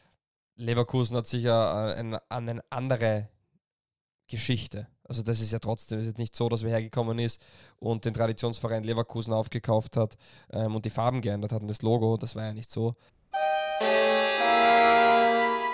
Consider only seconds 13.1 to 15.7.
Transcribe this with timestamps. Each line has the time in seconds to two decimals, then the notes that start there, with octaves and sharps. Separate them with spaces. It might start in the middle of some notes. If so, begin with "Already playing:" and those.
13.34 D#5 G5
13.81 A3 G4 G#4 C#5
14.41 A#3 E4 F5
15.07 B5